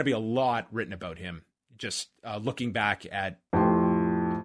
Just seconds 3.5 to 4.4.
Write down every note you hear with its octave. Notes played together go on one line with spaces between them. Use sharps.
F2 A2 G4 C6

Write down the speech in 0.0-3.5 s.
be a lot written about him. Just uh, looking back at